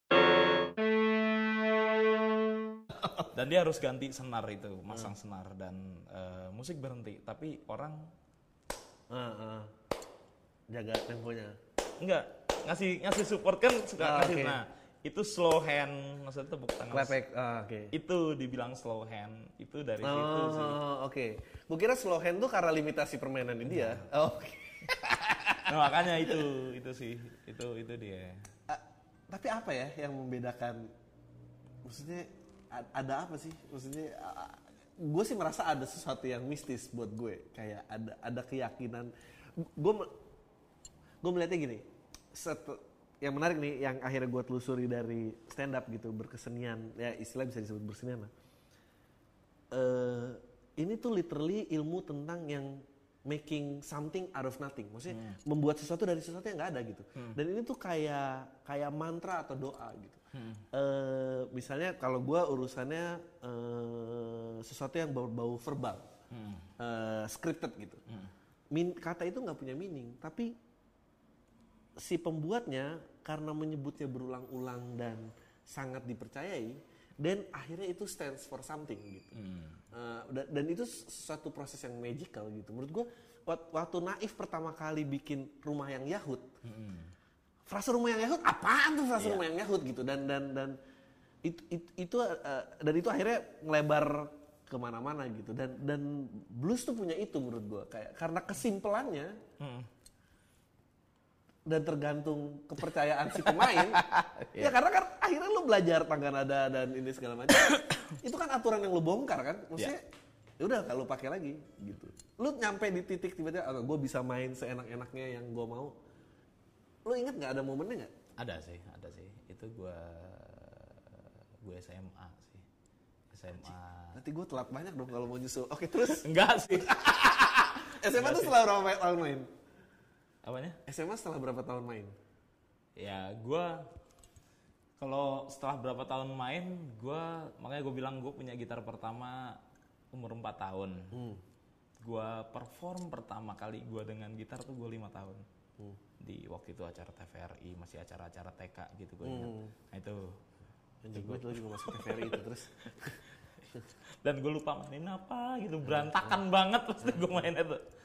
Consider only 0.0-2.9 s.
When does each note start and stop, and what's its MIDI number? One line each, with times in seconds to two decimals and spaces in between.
0.11 0.65 41
0.11 0.65 50
0.11 0.65 53
0.11 0.65 54
0.11 0.65 73
0.78 2.80 57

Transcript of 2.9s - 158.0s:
dan dia harus ganti senar itu, masang senar dan eh, musik berhenti. Tapi orang Ah, ah. Jaga temponya. enggak ngasih ngasih support kan suka Ah, ngasih. oke. Nah itu slow hand, maksudnya tepuk tangan. Klepek. Ah, oke. Itu dibilang slow hand, itu dari situ sih. Oh, oke. Gue kira slow hand tuh karena limitasi permainan ini dia. Oh, Oke. Nah, makanya itu itu sih, itu itu dia. Tapi apa ya yang membedakan? Maksudnya ada apa sih? Maksudnya gue sih merasa ada sesuatu yang mistis buat gue. Kayak ada ada keyakinan. Gue gue melihatnya gini. Set, yang menarik nih, yang akhirnya gue telusuri dari stand up gitu berkesenian, ya istilah bisa disebut bersenian lah. Eh, ini tuh literally ilmu tentang yang making something out of nothing. Maksudnya membuat sesuatu dari sesuatu yang nggak ada gitu. Dan ini tuh kayak kayak mantra atau doa gitu. Eh, misalnya kalau gua urusannya eh, sesuatu yang bau-bau verbal, eh, scripted gitu. Min- kata itu nggak punya meaning, tapi si pembuatnya karena menyebutnya berulang-ulang dan sangat dipercayai, dan akhirnya itu stands for something gitu. Uh, dan, dan itu suatu proses yang magical gitu. Menurut gua wak- waktu Naif pertama kali bikin rumah yang Yahud, frase rumah yang Yahud apaan tuh frase rumah yang Yahud gitu. Dan dan dan itu itu, itu uh, dan itu akhirnya ngelebar ke mana-mana gitu. Dan dan blues tuh punya itu menurut gua. Kayak karena kesimpelannya dan tergantung kepercayaan si pemain. ya karena kan akhirnya lu belajar tangga nada dan ini segala macam. itu kan aturan yang lu bongkar kan. Maksudnya ya udah kalau pakai lagi gitu. Lu nyampe di titik tiba-tiba oh, gue bisa main seenak-enaknya yang gue mau. Lu inget nggak ada momennya nggak? Ada sih, ada sih. Itu gua gue SMA sih. SMA. Nanti gue telat banyak dong kalau mau nyusul. Oke terus Enggak sih. SMA tuh berapa tahun main? Apanya? SMA setelah berapa tahun main? Ya, gua kalau setelah berapa tahun main, gua makanya gue bilang gue punya gitar pertama umur 4 tahun. Gua perform pertama kali gua dengan gitar tuh gue lima tahun. Di waktu itu acara TVRI, masih acara-acara TK gitu gue ingat. Nah itu Anjing gue dulu juga masuk TVRI itu terus. dan gue lupa mainin apa gitu berantakan banget pasti gue main itu